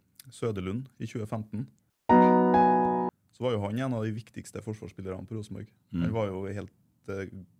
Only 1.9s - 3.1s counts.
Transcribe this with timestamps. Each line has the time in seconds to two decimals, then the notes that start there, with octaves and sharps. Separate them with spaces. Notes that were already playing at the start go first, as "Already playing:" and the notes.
2.09 F#3 B3 D#4 A#5
2.54 G#5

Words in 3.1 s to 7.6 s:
Så var jo han en av de viktigste forsvarsspillerne på Rosenborg. Han var jo helt uh,